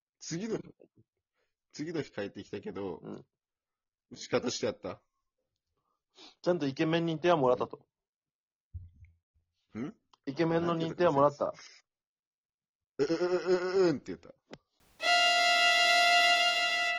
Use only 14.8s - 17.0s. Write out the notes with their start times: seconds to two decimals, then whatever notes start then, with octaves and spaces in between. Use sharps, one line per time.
15.02 E5 F5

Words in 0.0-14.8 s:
次の日、次の日帰ってきたけど、うん仕方してやった？ちゃんとイケメン認定はもらったと。ん？イケメンの認定はもらった。う、う、う、う、うんって言った。